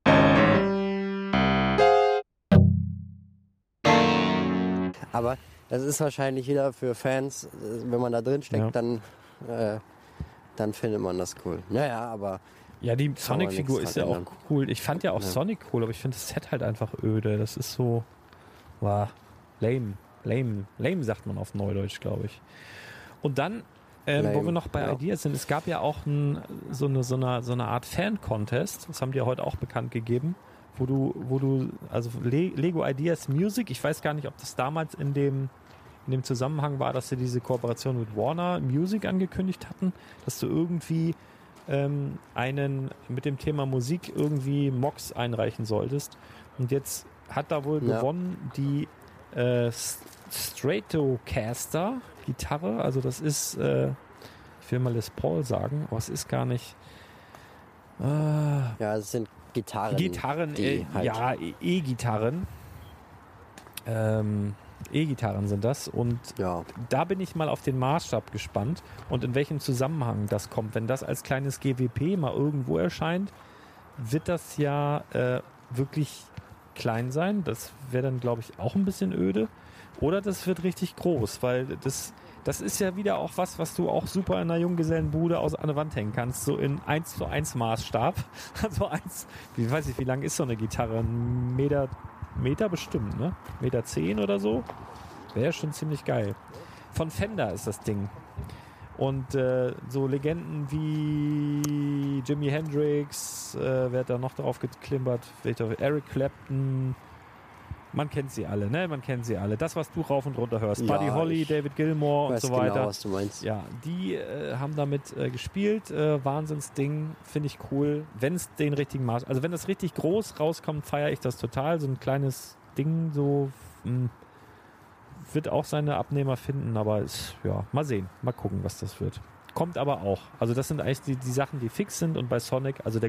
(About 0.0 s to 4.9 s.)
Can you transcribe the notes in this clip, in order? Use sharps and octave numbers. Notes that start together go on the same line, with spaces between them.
G#1 C#2 C#4 D#5 A5
A1 G#2 C#5
G3
C2
G#4 C5 F5 F#5
F#2 B2 D#3 E3 G3
F#2 A#2 D#3 A3 D5 F5 A5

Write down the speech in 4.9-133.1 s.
Aber das ist wahrscheinlich wieder für Fans, äh, wenn man da drin steckt, Ja. dann, äh, dann findet man das cool. Naja, aber Ja, die Sonic-Figur ist ja auch ändern. cool. Ich fand ja auch Ja. Sonic cool, aber ich finde das Set halt einfach öde. Das ist so, wow, lame, lame, lame sagt man auf Neudeutsch, glaube ich. Und dann, ähm, wo wir noch bei ja. Ideas sind, es gab ja auch ein, so, eine, so, eine, so eine Art Fan-Contest, das haben die ja heute auch bekannt gegeben, wo du, wo du, also Le Lego Ideas Music, ich weiß gar nicht, ob das damals in dem, in dem Zusammenhang war, dass sie diese Kooperation mit Warner Music angekündigt hatten, dass du irgendwie ähm, einen mit dem Thema Musik irgendwie Mox einreichen solltest. Und jetzt hat da wohl Ja. gewonnen die äh, Stratocaster Gitarre. Also das ist, äh, ich will mal Les Paul sagen, aber es ist gar nicht. Äh, ja, es sind Gitarren. Gitarren, äh, halt- ja, E-Gitarren. Ähm, E-Gitarren sind das und Ja, da bin ich mal auf den Maßstab gespannt und in welchem Zusammenhang das kommt. Wenn das als kleines GWP mal irgendwo erscheint, wird das ja äh, wirklich klein sein. Das wäre dann, glaube ich, auch ein bisschen öde. Oder das wird richtig groß, weil das, das ist ja wieder auch was, was du auch super in einer Junggesellenbude aus an der Wand hängen kannst, so in 1 zu 1 Maßstab. Also eins, wie weiß ich, wie lang ist so eine Gitarre? Ein Meter, Meter bestimmt, ne? Meter zehn oder so? Wäre schon ziemlich geil. Von Fender ist das Ding. Und äh, so Legenden wie Jimi Hendrix, äh, wer hat da noch drauf geklimpert? Eric Clapton. Man kennt sie alle, ne? Man kennt sie alle. Das, was du rauf und runter hörst. Ja, Buddy Holly, David Gilmour und weiß so genau, weiter. was du meinst. Ja, die äh, haben damit äh, gespielt. Äh, Wahnsinnsding, finde ich cool. Wenn es den richtigen Maß, also wenn das richtig groß rauskommt, feiere ich das total. So ein kleines Ding, so mh, wird auch seine Abnehmer finden, aber ist, ja, mal sehen, mal gucken, was das wird. Kommt aber auch. Also das sind eigentlich die, die Sachen, die fix sind und bei Sonic, also der